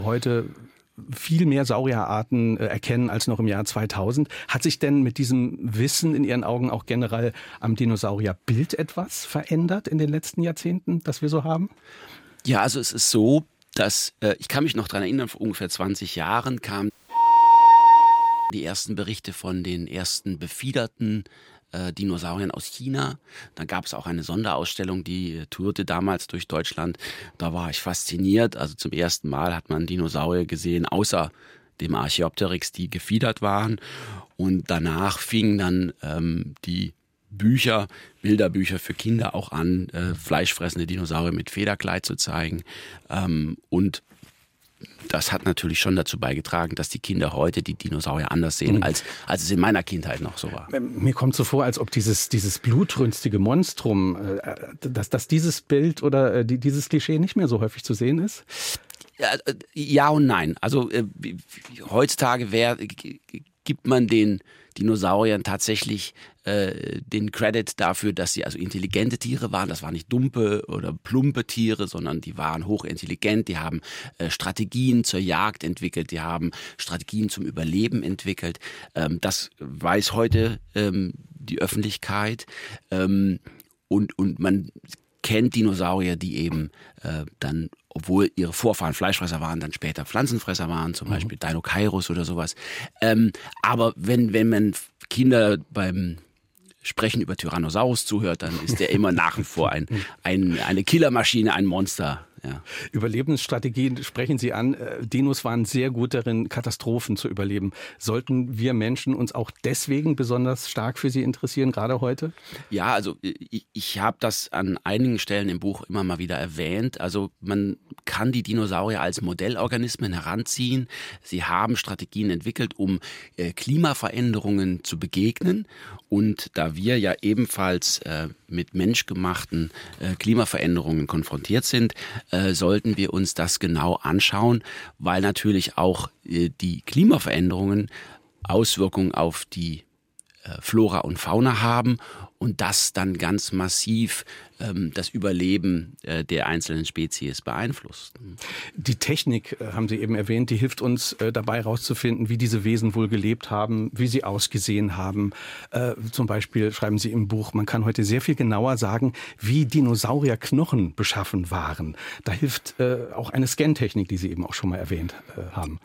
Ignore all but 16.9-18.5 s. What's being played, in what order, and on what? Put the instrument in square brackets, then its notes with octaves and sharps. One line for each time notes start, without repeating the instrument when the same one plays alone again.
[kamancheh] A#5